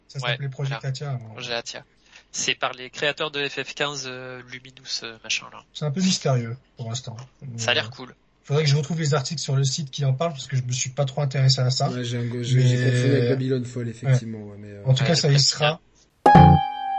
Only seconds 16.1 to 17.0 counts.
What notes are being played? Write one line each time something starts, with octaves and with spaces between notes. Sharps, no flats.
G#5
F2 D3 F3 G5